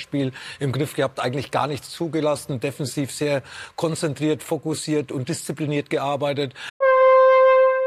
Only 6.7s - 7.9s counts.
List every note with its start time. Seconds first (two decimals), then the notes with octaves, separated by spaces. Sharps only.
6.83 C5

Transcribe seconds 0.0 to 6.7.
Spiel im Griff gehabt, eigentlich gar nichts zugelassen, defensiv sehr konzentriert, fokussiert und diszipliniert gearbeitet,